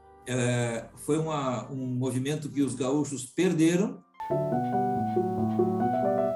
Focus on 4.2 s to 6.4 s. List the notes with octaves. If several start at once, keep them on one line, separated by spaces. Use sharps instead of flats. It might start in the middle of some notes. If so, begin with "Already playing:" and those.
Already playing: A5
D3 F#3 E5
B2 F#5
G3 F#5
A2
F#3
A2
F#3
B2 F#5
E5
G3 D5
E5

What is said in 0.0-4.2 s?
é, foi uma, um movimento que os gaúchos perderam,